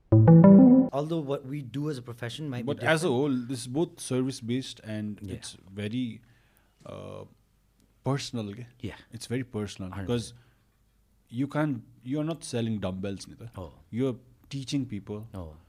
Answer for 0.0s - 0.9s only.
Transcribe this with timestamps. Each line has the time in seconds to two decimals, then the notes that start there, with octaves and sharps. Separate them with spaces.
0.12 A2
0.28 E3
0.44 G3
0.59 C4
0.66 B3
0.73 C4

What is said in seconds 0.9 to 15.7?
Although what we do as a profession might But be as a different. whole, this is both service based and Yeah. it's very uh, personal. Okay? Yeah. It's very personal 100%. because you can't, you're not selling dumbbells. Neither. Oh. You're teaching people. Oh.